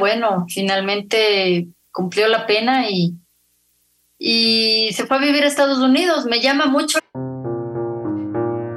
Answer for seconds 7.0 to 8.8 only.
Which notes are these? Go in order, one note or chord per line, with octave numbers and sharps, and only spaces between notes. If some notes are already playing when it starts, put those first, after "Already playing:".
C3
A#2
A#2
G#2
A#2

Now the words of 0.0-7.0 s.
bueno, finalmente cumplió la pena y, y se fue a vivir a Estados Unidos. Me llama mucho